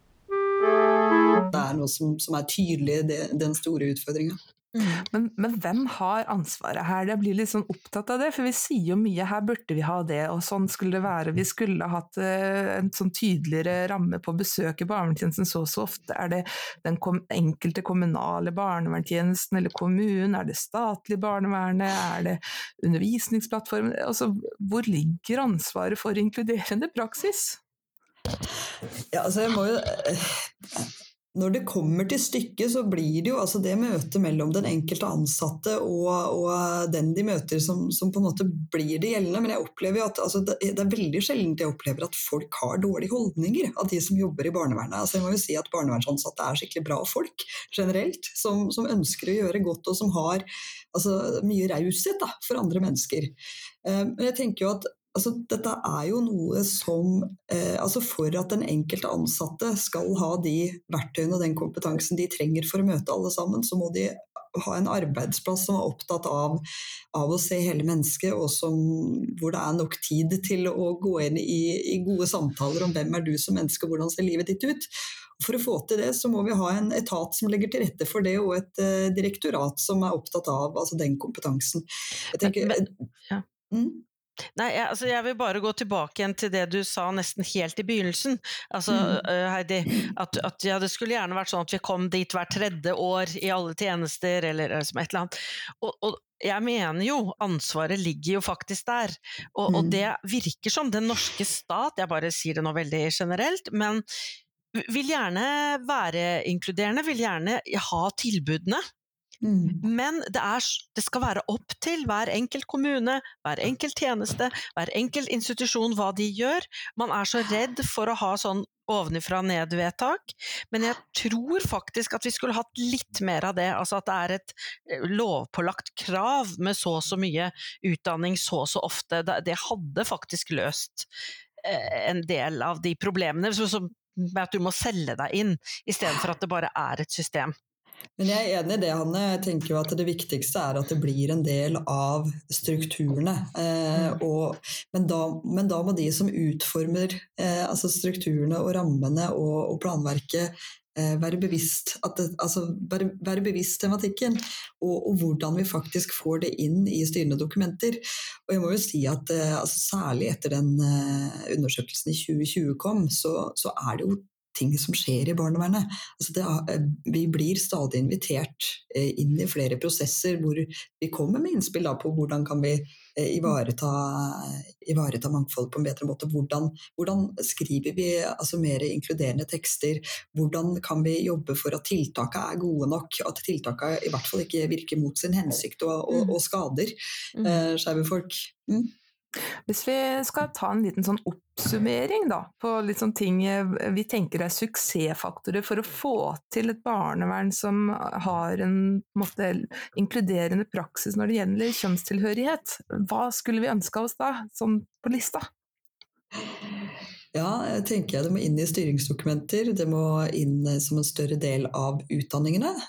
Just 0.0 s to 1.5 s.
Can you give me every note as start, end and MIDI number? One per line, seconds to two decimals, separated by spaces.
0.31 1.05 67
0.61 1.37 57
0.61 1.37 68
0.61 1.37 69
1.11 1.33 64
1.35 1.48 54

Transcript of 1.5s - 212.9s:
det er noe som, som er tydelig, den store utfordringa. Mm. Men, men, hvem har ansvaret her? Jeg blir litt sånn opptatt av det, for vi sier jo mye her burde vi ha det, og sånn skulle det være. Vi skulle hatt uh, en sånn tydeligere ramme på besøk i barnevernstjenesten så og så ofte. Er det den kom enkelte kommunale barnevernstjenesten eller kommunen? Er det statlig barnevernet? Er det undervisningsplattformen? Altså, hvor ligger ansvaret for inkluderende praksis? Ja, altså jeg må jo når det kommer til stykket, så blir det jo altså det møtet mellom den enkelte ansatte og, og den de møter, som, som, på en måte blir det gjeldende. Men jeg opplever jo at altså det, det, er veldig sjelden jeg opplever at folk har dårlige holdninger av de som jobber i barnevernet. Altså jeg må jo si at Barnevernsansatte er skikkelig bra folk generelt, som, som ønsker å gjøre godt og som har altså, mye raushet for andre mennesker. Eh, men jeg tenker jo at Altså, dette er jo noe som eh, altså For at den enkelte ansatte skal ha de verktøyene og den kompetansen de trenger for å møte alle sammen, så må de ha en arbeidsplass som er opptatt av, av å se hele mennesket, og som, hvor det er nok tid til å gå inn i, i, gode samtaler om hvem er du som menneske, og hvordan ser livet ditt ut. For å få til det, så må vi ha en etat som legger til rette for det, og et eh, direktorat som er opptatt av altså, den kompetansen. Jeg tenker, men, men, ja. mm? Nei, jeg, altså jeg vil bare gå tilbake igjen til det du sa nesten helt i begynnelsen, altså, mm. uh, Heidi. At, at ja, det skulle gjerne vært sånn at vi kom dit hvert tredje år i alle tjenester, eller, eller et eller annet. Og, og, jeg mener jo ansvaret ligger jo faktisk der, og, mm. og det virker som den norske stat, jeg bare sier det nå veldig generelt, men vil gjerne være inkluderende, vil gjerne ha tilbudene. Mm. Men det, er, det, skal være opp til hver enkelt kommune, hver enkelt tjeneste, hver enkelt institusjon hva de gjør. Man er så redd for å ha sånn ovenifra ned-vedtak, men jeg tror faktisk at vi skulle hatt litt mer av det. Altså at det er et eh, lovpålagt krav med så og så mye utdanning så og så ofte. Det hadde faktisk løst eh, en del av de problemene, med at du må selge deg inn, i stedet for at det bare er et system. Men jeg er enig i det, Hanne. Jeg tenker jo at Det viktigste er at det blir en del av strukturene. Eh, mm. og, men, da, men, da, må de som utformer eh, altså strukturene og rammene og, og planverket, eh, være, bevisst det, altså, være, være, bevisst tematikken. Og, og, hvordan vi faktisk får det inn i styrende dokumenter. Og jeg må jo si at eh, altså, Særlig etter den eh, undersøkelsen i 2020 kom, så, så er det jo ting som skjer i barnevernet. Altså er, eh, vi blir stadig invitert eh, inn i flere prosesser hvor vi kommer med innspill på hvordan kan vi eh, ivareta, ivareta mangfold på en bedre måte. Hvordan, hvordan skriver vi altså, mer inkluderende tekster? Hvordan kan vi jobbe for at tiltakene er gode nok? At tiltakene i hvert fall ikke virker mot sin hensikt og, og, og skader mm. skeive folk. Mm. Hvis vi skal ta en liten sånn oppsummering da, på litt sånn ting vi tenker er suksessfaktorer for å få til et barnevern som har en, måte, inkluderende praksis når det gjelder kjønnstilhørighet, hva skulle vi ønske oss da, sånn på lista? Ja, jeg tenker det må inn i styringsdokumenter. Det må inn som en større del av utdanningene.